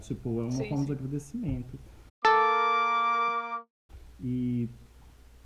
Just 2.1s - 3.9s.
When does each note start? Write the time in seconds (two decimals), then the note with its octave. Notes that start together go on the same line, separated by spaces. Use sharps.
2.25 A#3 A4 A#4 D6